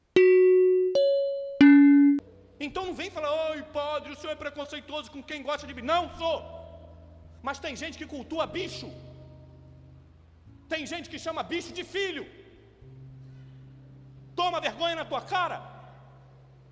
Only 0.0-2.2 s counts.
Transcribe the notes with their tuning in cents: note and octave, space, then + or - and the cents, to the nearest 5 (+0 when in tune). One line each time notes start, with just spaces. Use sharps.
F#4 -5
C#5 +5
C#4 +40